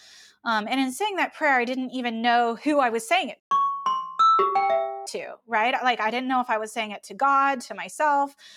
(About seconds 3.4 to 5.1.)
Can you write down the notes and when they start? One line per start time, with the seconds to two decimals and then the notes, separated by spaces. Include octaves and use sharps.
3.51 C#6
3.86 C6
4.19 E6
4.39 G4
4.55 G5
4.70 E5